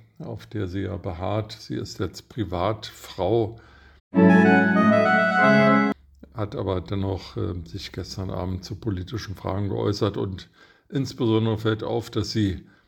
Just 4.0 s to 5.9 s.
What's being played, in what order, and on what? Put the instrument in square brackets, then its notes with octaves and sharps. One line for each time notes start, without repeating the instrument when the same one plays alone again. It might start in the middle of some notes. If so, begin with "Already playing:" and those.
[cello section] G#2 F#3 C#4 E4 A4
[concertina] G#5
F#5
[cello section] A2 F#3 A3 [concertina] D#5
[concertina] E5
F#5
E5
F#5
[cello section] C#3 G#3 C#4 G#4 C5 [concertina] E5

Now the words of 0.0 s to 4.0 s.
auf der sie ja beharrt. Sie ist jetzt Privatfrau,